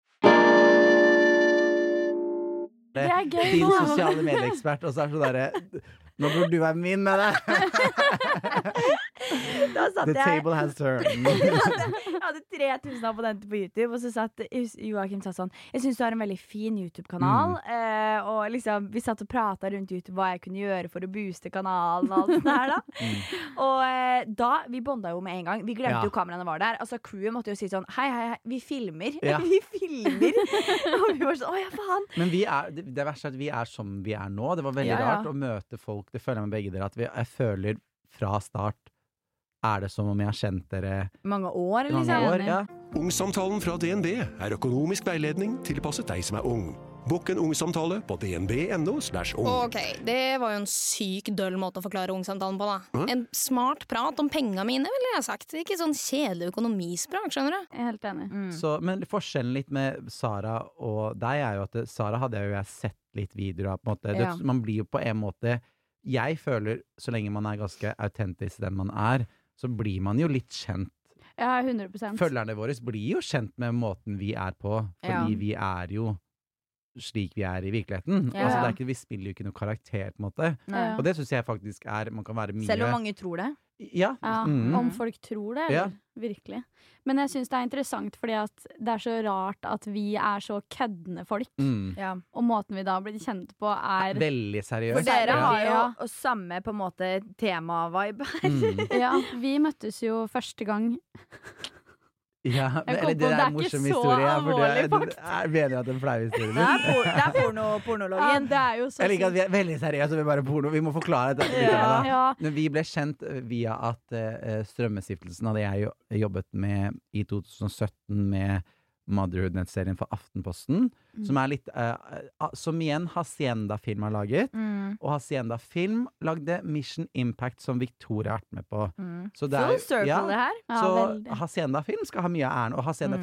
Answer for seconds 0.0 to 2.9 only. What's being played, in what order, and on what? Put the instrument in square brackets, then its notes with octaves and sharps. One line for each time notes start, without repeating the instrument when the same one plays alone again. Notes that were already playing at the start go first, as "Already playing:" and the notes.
[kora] G#3 A#3 [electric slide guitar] D4 F4 G#4 [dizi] D5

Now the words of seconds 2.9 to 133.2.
det er Din sosiale sosiale medieekspert, og så er det sånn derre Nå burde du være min med det! da satt The jeg table has turned. Jeg hadde 3000 abonnenter på YouTube, og så satt Joakim sa sånn Jeg syns du har en veldig fin YouTube-kanal. Mm. Eh, og liksom, vi satt og prata rundt YouTube hva jeg kunne gjøre for å booste kanalen og alt det der, da. Og eh, da Vi bonda jo med en gang. Vi glemte Mm. Ja. jo kameraene var der. Altså Crewet måtte jo si sånn Hei, hei, hei, vi filmer. Ja. vi filmer! og vi var sånn Å ja, faen. Men vi er, det, verste er at vi er som vi er nå. Det var veldig ja. rart å møte folk. Det føler jeg med begge dere. At vi, jeg føler fra start er det som om jeg har kjent dere Mange år, mange liksom. år. Ja. Ungsamtalen fra DNB er økonomisk veiledning tilpasset deg som er ung. Bokk en ungsamtale på dnb.no. ung. Ok, det var jo en syk døll måte å forklare ungsamtalen på, da. Hæ? En smart prat om penga mine, ville jeg sagt. Ikke sånn kjedelig økonomisprat, skjønner du. Jeg er helt enig. Mm. Så, men forskjellen litt med Sara og deg er jo at Sara hadde jo jeg sett litt videoer av. på en måte. Ja. Det, man blir jo på en måte Jeg føler, så lenge man er ganske autentisk den man er, så blir man jo litt kjent. Ja, 100% Følgerne våre blir jo kjent med måten vi er på, fordi Ja. vi er jo slik vi er i virkeligheten. Ja. Altså, det er ikke, vi spiller jo ikke noe karakter, på en måte. Ja. Og det syns jeg faktisk er Man kan være mye Selv om mange tror det. Ja. Ja, mm. Om folk tror det, Ja. eller? Virkelig. Men jeg syns det er interessant fordi at det er så rart at vi er så køddende folk. Mm. Ja. Og måten vi da blir kjent på, er Veldig seriøst. For dere ja. har jo Ja. samme på en måte tema-vibe her. Mm. Ja, vi møttes jo første gang Ja, Jeg kom på, det er det en morsom historie. ja, for det, er- alvorlig, er- mener at det er en flau historie. Det er, por det er porno, Ja, pornologien. er Jeg liker at vi er veldig seriøse, vi bare porno. Vi må forklare dette. Ja. Ja. Men vi ble kjent via at uh, Strømmestiftelsen hadde jeg jo jobbet med i 2017 med Motherhood-nettserien for Aftenposten, Mm. som er litt uh, Som igjen Hacienda Film har laget. Mm, Og Hacienda Film lagde Mission Impact, som Victoria har vært med på. mm. Så det er- Full circle, ja. det her. Ja, Så. Hacienda Film skal ha mye av æren, og Hacienda Mm.